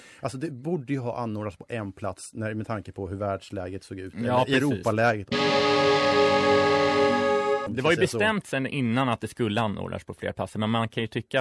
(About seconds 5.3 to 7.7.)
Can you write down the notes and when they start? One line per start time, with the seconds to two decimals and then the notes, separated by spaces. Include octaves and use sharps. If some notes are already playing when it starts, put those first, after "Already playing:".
5.32 B3 D4 G#4 C#5